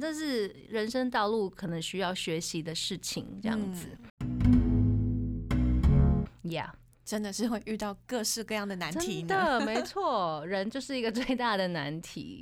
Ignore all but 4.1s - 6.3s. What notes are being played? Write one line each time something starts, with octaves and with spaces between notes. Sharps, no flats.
B1
G1 B3
G#1 E2
B1
D1 C#2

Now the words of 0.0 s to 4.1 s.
这是人生道路可能需要学习的事情，这样子